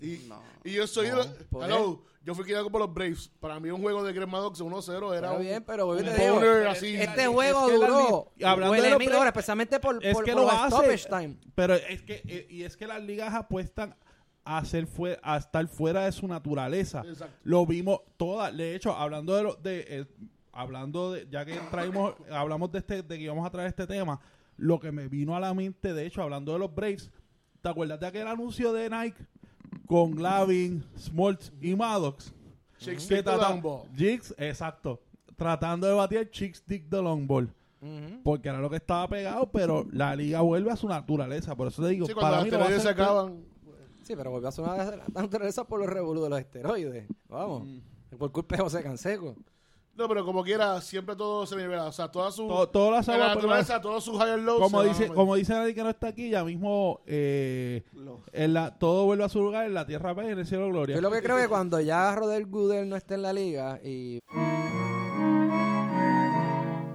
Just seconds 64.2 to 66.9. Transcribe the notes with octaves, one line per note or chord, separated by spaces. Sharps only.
D#3 A#3 E4 C#6
A#2 F#3 A#3
C#3 G#3 D#4
C#3 G#3 C#4 E4 C#6
C#3 F#3 B3 D#4 A#5
C#3 E3 A#3 E4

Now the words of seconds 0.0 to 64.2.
Y, No. y yo soy. No, ¿por hello, yo fui criado por los Braves. Para mí, un juego de Greg Maddox 1-0 era Está un, bien, pero un digo, boner así. Este es juego que la duró li- hablando de mil horas, especialmente por, Es por, que por lo hace. stoppage time. Pero es que, eh, y es que las ligas apuestan a, hacer fue, a estar fuera de su naturaleza. Exacto. Lo vimos todas. De hecho, hablando de, lo- de eh, hablando de, ya que traímos, hablamos de este, de que íbamos a traer este tema, lo que me vino a la mente, de hecho, hablando de los Braves, ¿te acuerdas de aquel anuncio de Nike con Glavin, Smoltz y Maddox? Chicks Que Take the trata- Long Ball. Jigs, exacto. Tratando de batir Chicks Dick the Long Ball. Ujú. Porque era lo que estaba pegado, pero la liga vuelve a su naturaleza. Por eso te digo, Sí, para los mí no va a esteroides se acaban. Sí, pero volvió a la naturaleza por los revoludos de los esteroides. Vamos. Mm. Por culpa de José Canseco. No, pero como quiera, siempre todo se nivela. O sea, toda su. To- todas las aguas, naturaleza, todos sus higher lows. como dice, como dice nadie que no está aquí, ya mismo eh, Lo- en la, todo vuelve a su lugar en la tierra paz y en el cielo gloria. Yo lo que creo que cuando ya Rodel Goodell no esté en la liga y